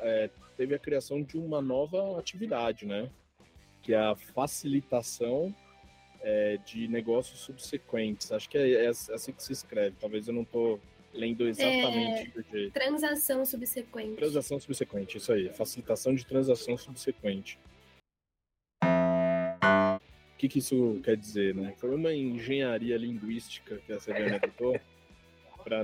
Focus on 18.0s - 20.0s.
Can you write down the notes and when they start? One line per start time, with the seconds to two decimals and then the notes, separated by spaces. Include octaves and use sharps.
18.82 F2 E5
19.62 G2 E5 F#6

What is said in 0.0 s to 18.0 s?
é, teve a criação de uma nova atividade, né, que é a facilitação é, de negócios subsequentes. Acho que é, é, assim que se escreve. Talvez eu não estou lendo exatamente é, jeito. Transação subsequente. Transação subsequente, isso aí. Facilitação de transação subsequente